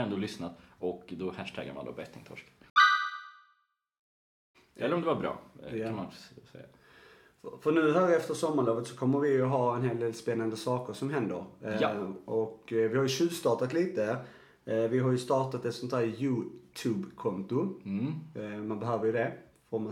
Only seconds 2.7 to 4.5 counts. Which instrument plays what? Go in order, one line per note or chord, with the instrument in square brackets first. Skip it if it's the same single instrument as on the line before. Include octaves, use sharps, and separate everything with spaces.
[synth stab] D6 D#6 F#6 G6 B6